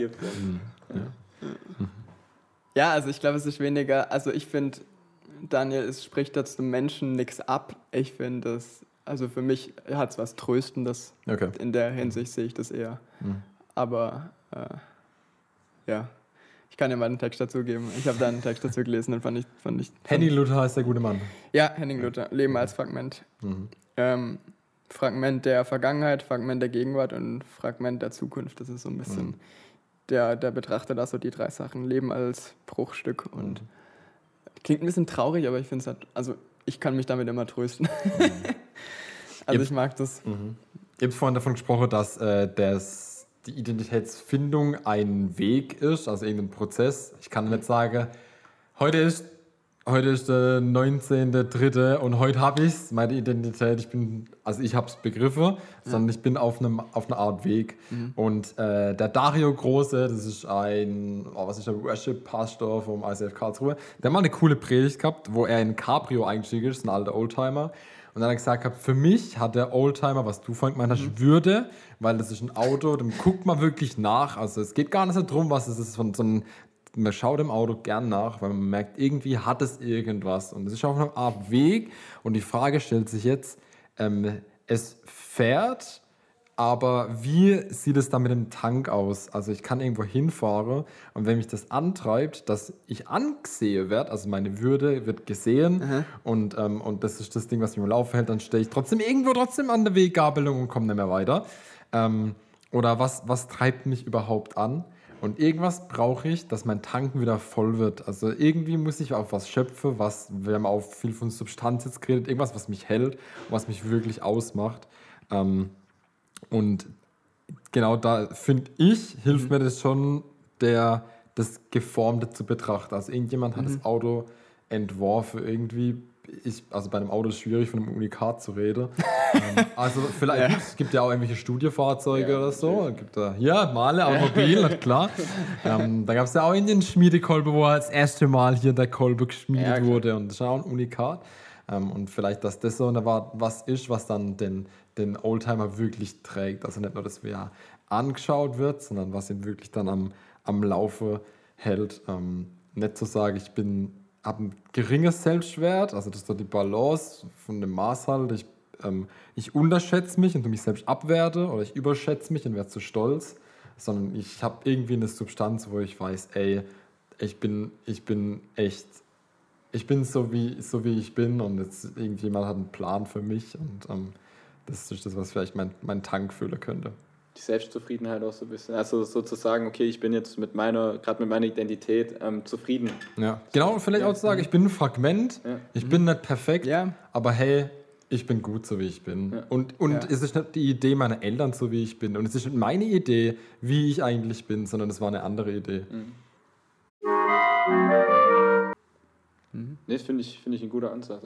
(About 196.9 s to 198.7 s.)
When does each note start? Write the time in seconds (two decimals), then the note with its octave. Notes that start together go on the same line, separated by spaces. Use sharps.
197.04 G#3 D#4 F#4 G#4
197.27 F5 F#5 B5 C6 D#6
197.67 F#3 A3 C4 F#4
197.89 A#4 D5
198.07 G#3 C5 D6
198.26 G3 D#4 A#4